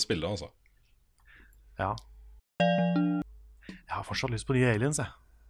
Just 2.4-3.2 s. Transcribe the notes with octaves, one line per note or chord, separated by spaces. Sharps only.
F3 D5 F5
F3
D4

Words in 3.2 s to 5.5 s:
Jeg har fortsatt lyst på nye aliens, jeg.